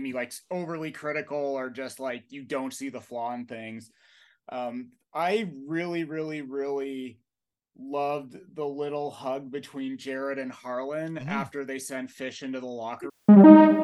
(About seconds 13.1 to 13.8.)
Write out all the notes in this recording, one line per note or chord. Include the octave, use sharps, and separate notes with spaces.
G#3
G3
D#4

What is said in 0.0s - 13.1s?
be like overly critical or just like you don't see the flaw in things. Um, I really, really, really loved the little hug between Jared and Harlan after they sent Fish into the locker